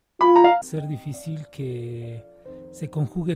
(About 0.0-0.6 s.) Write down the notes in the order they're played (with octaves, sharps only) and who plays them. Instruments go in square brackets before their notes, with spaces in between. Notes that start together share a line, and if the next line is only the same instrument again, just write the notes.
[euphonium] F4 [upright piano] B5
[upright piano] A#5
F5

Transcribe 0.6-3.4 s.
ser difícil que se conjugue